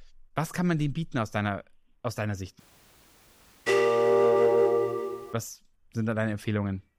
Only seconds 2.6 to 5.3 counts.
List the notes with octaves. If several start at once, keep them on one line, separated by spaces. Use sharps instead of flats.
A#2 G4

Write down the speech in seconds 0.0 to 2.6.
was kann man dem bieten aus deiner, aus deiner Sicht?